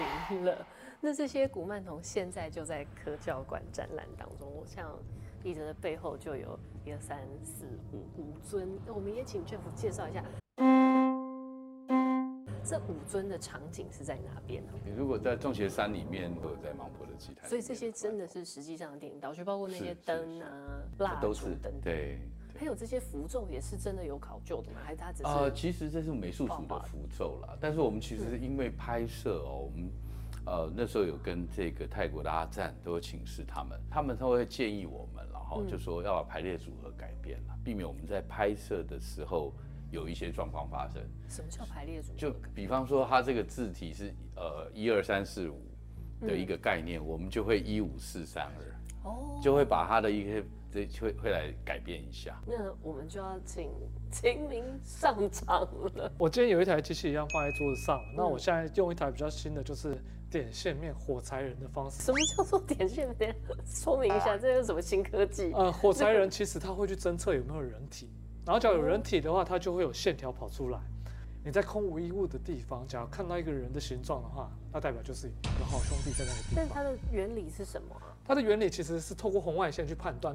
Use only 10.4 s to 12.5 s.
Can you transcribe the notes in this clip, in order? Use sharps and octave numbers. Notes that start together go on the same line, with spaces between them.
C4
C4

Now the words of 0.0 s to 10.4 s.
灵了。那这些古曼童现在就在科教馆展览当中。我像 立泽的背后就有一二三四五五尊，那我们也请 Jeff 介绍一下